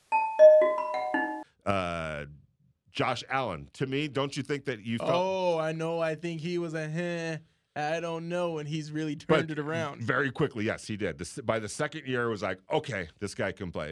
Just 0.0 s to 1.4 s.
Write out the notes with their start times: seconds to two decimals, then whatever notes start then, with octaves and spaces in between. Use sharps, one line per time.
0.12 A5
0.39 D#5
0.62 F#4
0.78 B5
0.94 F#5
1.14 D#4